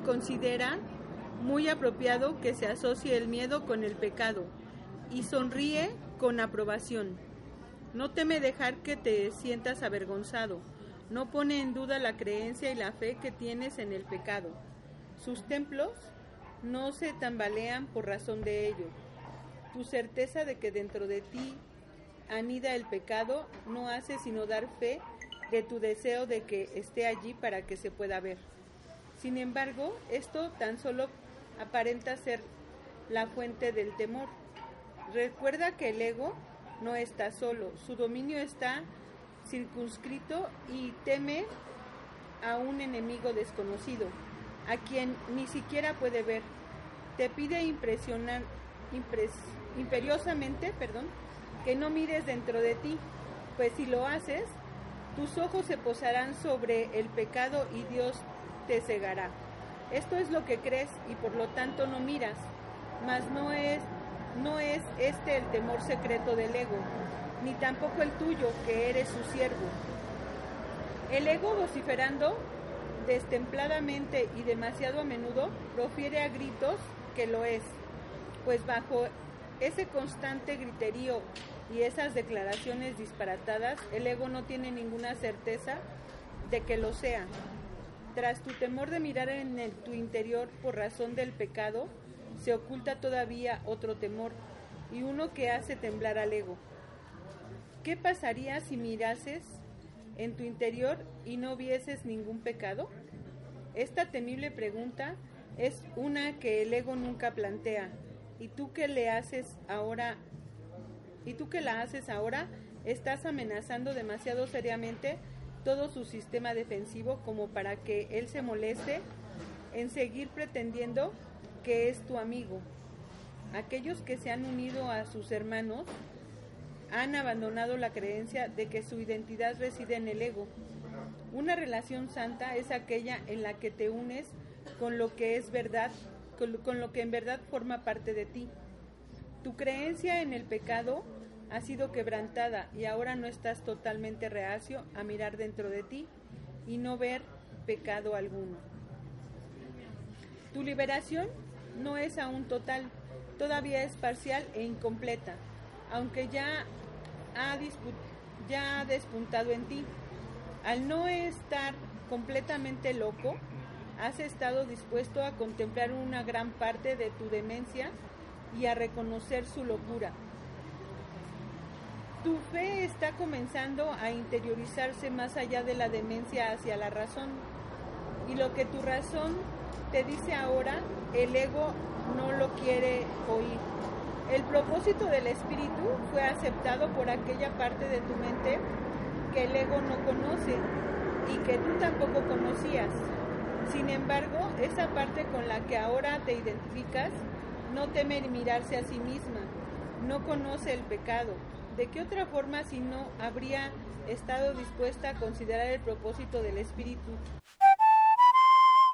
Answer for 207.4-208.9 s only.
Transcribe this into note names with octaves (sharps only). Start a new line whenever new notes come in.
G5
A5
B5
C6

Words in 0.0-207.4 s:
considera muy apropiado que se asocie el miedo con el pecado y sonríe con aprobación. No teme dejar que te sientas avergonzado. No pone en duda la creencia y la fe que tienes en el pecado. Sus templos no se tambalean por razón de ello. Tu certeza de que dentro de ti anida el pecado no hace sino dar fe de tu deseo de que esté allí para que se pueda ver. Sin embargo, esto tan solo aparenta ser la fuente del temor. Recuerda que el ego no está solo, su dominio está circunscrito y teme a un enemigo desconocido, a quien ni siquiera puede ver. te pide impresionar, impres- imperiosamente perdón, que no mires dentro de ti, pues si lo haces, tus ojos se posarán sobre el pecado y Dios te cegará. Esto es lo que crees y por lo tanto no miras, mas no es, no es este el temor secreto del ego, ni tampoco el tuyo, que eres su siervo. El ego vociferando destempladamente y demasiado a menudo profiere a gritos que lo es, pues bajo ese constante griterío y esas declaraciones disparatadas, el ego no tiene ninguna certeza de que lo sea. Tras tu temor de mirar en tu interior por razón del pecado, se oculta todavía otro temor y uno que hace temblar al ego. ¿Qué pasaría si mirases en tu interior y no vieses ningún pecado? Esta temible pregunta es una que el ego nunca plantea. ¿Y tú qué le haces ahora? ¿Y tú que la haces ahora? Estás amenazando demasiado seriamente todo su sistema defensivo como para que él se moleste en seguir pretendiendo que es tu amigo. Aquellos que se han unido a sus hermanos han abandonado la creencia de que su identidad reside en el ego. Una relación santa es aquella en la que te unes con lo que es verdad, con lo, que en verdad forma parte de ti. Tu creencia en el pecado ha sido quebrantada y ahora no estás totalmente reacio a mirar dentro de ti y no ver pecado alguno. Tu liberación no es aún total, todavía es parcial e incompleta, aunque ya ha, ya ha despuntado en ti. Al no estar completamente loco, has estado dispuesto a contemplar una gran parte de tu demencia y a reconocer su locura. Tu fe está comenzando a interiorizarse más allá de la demencia hacia la razón. Y lo que tu razón te dice ahora, el ego no lo quiere oír. El propósito del espíritu fue aceptado por aquella parte de tu mente que el ego no conoce y que tú tampoco conocías. Sin embargo, esa parte con la que ahora te identificas no teme mirarse a sí misma, no conoce el pecado. ¿De qué otra forma si no habría estado dispuesta a considerar el propósito del Espíritu